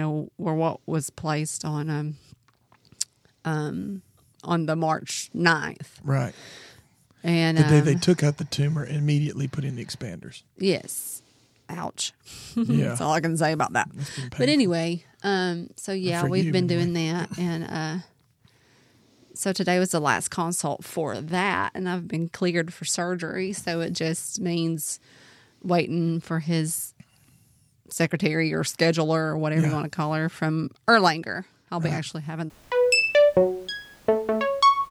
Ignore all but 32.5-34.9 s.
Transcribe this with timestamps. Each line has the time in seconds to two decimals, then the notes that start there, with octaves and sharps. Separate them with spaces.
32.72 B4
32.92 E7
33.15 D5
33.37 F#3
33.69 G#6
34.08 A3
34.29 A3
34.41 C#5
34.62 C#6